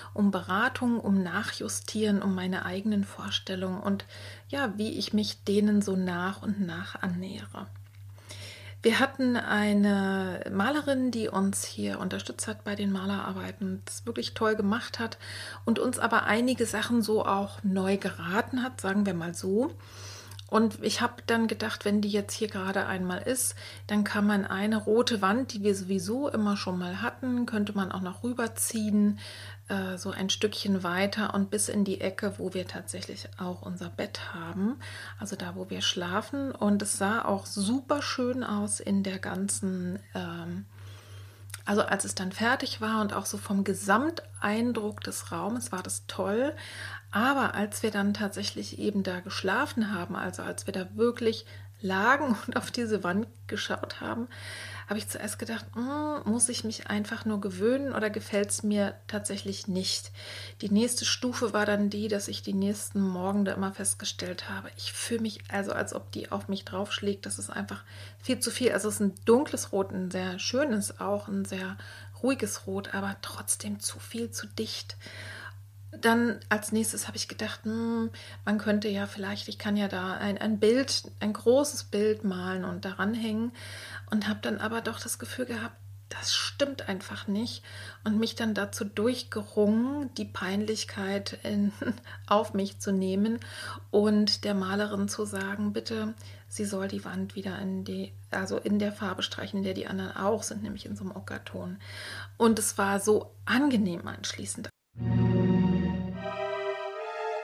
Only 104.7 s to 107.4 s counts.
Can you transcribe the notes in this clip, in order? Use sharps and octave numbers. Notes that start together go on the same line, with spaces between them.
E2 A#2 F#3 A#5
G4 D#5 E5 G5 B5
A4 D#5 F5 G#5 A5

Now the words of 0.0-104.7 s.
um Beratung, um Nachjustieren, um meine eigenen Vorstellungen und ja, wie ich mich denen so nach und nach annähere. Wir hatten eine Malerin, die uns hier unterstützt hat bei den Malerarbeiten, das wirklich toll gemacht hat und uns aber einige Sachen so auch neu geraten hat, sagen wir mal so. Und ich habe dann gedacht, wenn die jetzt hier gerade einmal ist, dann kann man eine rote Wand, die wir sowieso immer schon mal hatten, könnte man auch noch rüberziehen, äh, so ein Stückchen weiter und bis in die Ecke, wo wir tatsächlich auch unser Bett haben, also da, wo wir schlafen. Und es sah auch super schön aus in der ganzen ähm, also als es dann fertig war und auch so vom Gesamteindruck des Raumes war das toll. Aber als wir dann tatsächlich eben da geschlafen haben, also als wir da wirklich lagen und auf diese Wand geschaut haben, habe ich zuerst gedacht, mm, muss ich mich einfach nur gewöhnen oder gefällt es mir tatsächlich nicht? Die nächste Stufe war dann die, dass ich die nächsten Morgen da immer festgestellt habe, ich fühle mich also, als ob die auf mich draufschlägt. Das ist einfach viel zu viel. Also es ist ein dunkles Rot, ein sehr schönes auch, ein sehr ruhiges Rot, aber trotzdem zu viel, zu dicht dann als nächstes habe ich gedacht, hm, man könnte ja vielleicht, ich kann ja da ein, ein Bild, ein großes Bild malen und daran hängen. Und habe dann aber doch das Gefühl gehabt, das stimmt einfach nicht und mich dann dazu durchgerungen, die Peinlichkeit in, auf mich zu nehmen und der Malerin zu sagen, bitte, sie soll die Wand wieder in die, also in der Farbe streichen, in der die anderen auch sind, nämlich in so einem Ockerton. Und es war so angenehm anschließend.